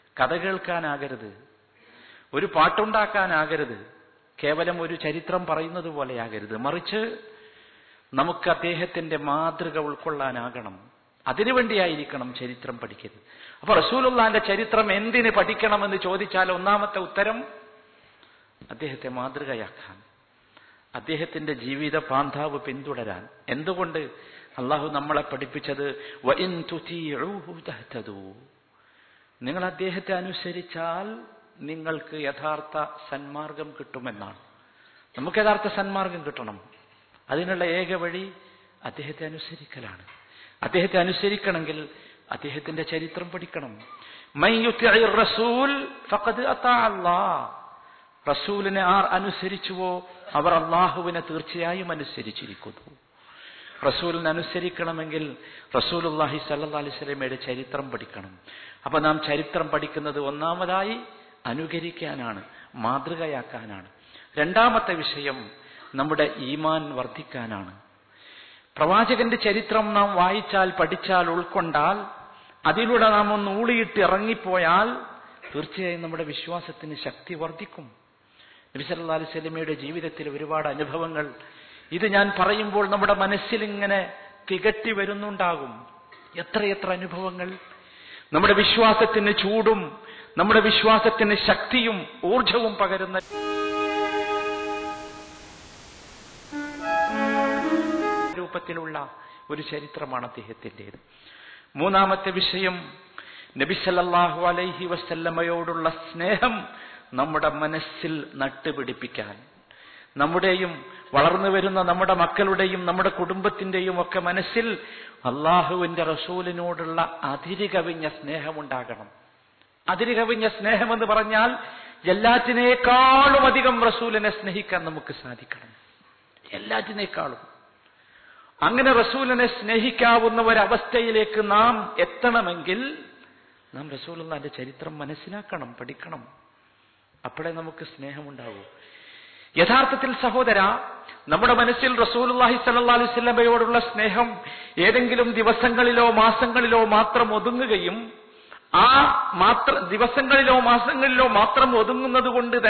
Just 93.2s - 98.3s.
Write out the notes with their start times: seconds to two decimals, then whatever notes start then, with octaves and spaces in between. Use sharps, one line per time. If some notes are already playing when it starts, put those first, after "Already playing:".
93.32 D#4 G#4
96.52 D4
96.82 E5 G#5
97.11 A3 C#4
97.64 D#4 E4
98.00 G#4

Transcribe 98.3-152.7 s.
രൂപത്തിലുള്ള ഒരു ചരിത്രമാണ് അദ്ദേഹത്തിന്റെത്. മൂന്നാമത്തെ വിഷയം നബി സല്ലല്ലാഹു അലൈഹി വസല്ലമയോടുള്ള സ്നേഹം നമ്മുടെ മനസ്സിൽ നട്ടുപിടിപ്പിക്കാൻ. നമ്മുടെയും വളർന്നു വരുന്ന നമ്മുടെ മക്കളുടെയും നമ്മുടെ കുടുംബത്തിന്റെയും ഒക്കെ മനസ്സിൽ അള്ളാഹുവിന്റെ റസൂലിനോടുള്ള അതിരുകവിഞ്ഞ സ്നേഹമുണ്ടാകണം. അതിരുകവിഞ്ഞ സ്നേഹം സ്നേഹമെന്ന് പറഞ്ഞാൽ എല്ലാറ്റിനേക്കാളും അധികം റസൂലിനെ സ്നേഹിക്കാൻ നമുക്ക് സാധിക്കണം. എല്ലാറ്റിനേക്കാളും. അങ്ങനെ റസൂലിനെ സ്നേഹിക്കാവുന്ന ഒരവസ്ഥയിലേക്ക് നാം എത്തണമെങ്കിൽ നാം റസൂലിന്റെ ചരിത്രം മനസ്സിലാക്കണം പഠിക്കണം. അപ്പോഴേ നമുക്ക് സ്നേഹമുണ്ടാവൂ. യഥാർത്ഥത്തിൽ സഹോദര നമ്മുടെ മനസ്സിൽ റസൂലുള്ളാഹി സ്വല്ലല്ലാഹി അലൈഹി വസല്ലമയോടുള്ള സ്നേഹം ഏതെങ്കിലും ദിവസങ്ങളിലോ മാസങ്ങളിലോ മാത്രം ഒതുങ്ങുകയും ആ മാത്ര ദിവസങ്ങളിലോ മാസങ്ങളിലോ മാത്രം ഒതുങ്ങുന്നത് കൊണ്ട്